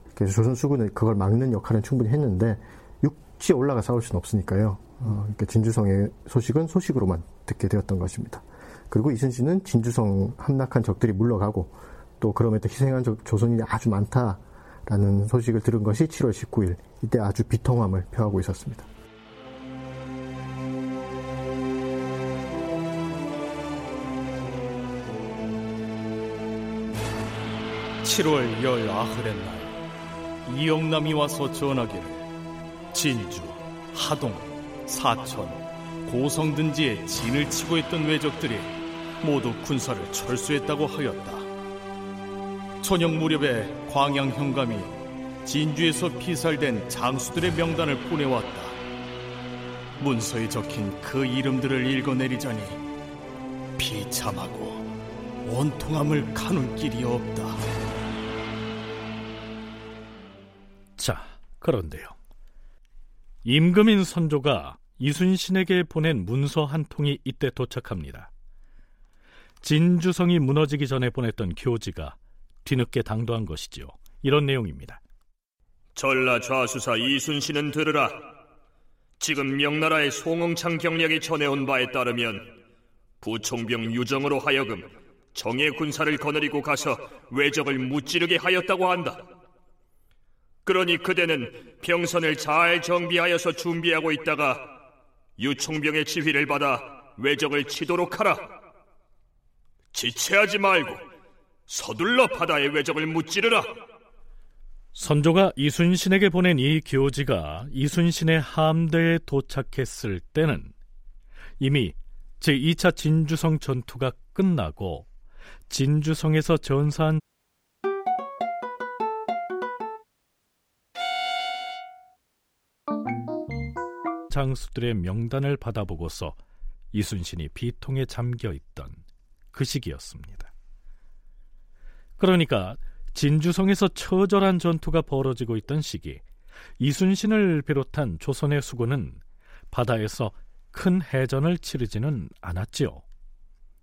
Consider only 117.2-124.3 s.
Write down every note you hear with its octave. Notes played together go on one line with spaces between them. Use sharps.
G4
F#5
C#5
F5
B4
B4
A4
F5
F#4
B4
A4
F5 F#5
A3 D4 D6
A#2 B3 G5 C#7
D#4 F4
C#2 A#3 C7
F4 B4
E4 F5 D6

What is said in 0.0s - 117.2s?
그래서 조선 수군은 그걸 막는 역할은 충분히 했는데 육지에 올라가 싸울 수는 없으니까요. 어, 그러니까 진주성의 소식은 소식으로만 듣게 되었던 것입니다. 그리고 이순신은 진주성 함락한 적들이 물러가고 또 그럼에도 희생한 조선인이 아주 많다라는 소식을 들은 것이 7월 19일 이때 아주 비통함을 표하고 있었습니다. 7월 열아흘의 날 이영남이 와서 전하기를 진주, 하동, 사천, 고성 등지에 진을 치고 있던 왜적들이 모두 군사를 철수했다고 하였다. 저녁 무렵에 광양 현감이 진주에서 피살된 장수들의 명단을 보내왔다. 문서에 적힌 그 이름들을 읽어내리자니 비참하고 원통함을 가눌 길이 없다. 자, 그런데요. 임금인 선조가 이순신에게 보낸 문서 한 통이 이때 도착합니다. 진주성이 무너지기 전에 보냈던 교지가 뒤늦게 당도한 것이지요. 이런 내용입니다. 전라 좌수사 이순신은 들으라. 지금 명나라의 송응창 경력이 전해온 바에 따르면 부총병 유정으로 하여금 정예 군사를 거느리고 가서 외적을 무찌르게 하였다고 한다. 그러니 그대는 병선을 잘 정비하여서 준비하고 있다가 유총병의 지휘를 받아 외적을 치도록 하라. 지체하지 말고 서둘러 바다의 외적을 무찌르라. 선조가 이순신에게 보낸 이 교지가 이순신의 함대에 도착했을 때는 이미 제2차 진주성 전투가 끝나고 진주성에서 전사한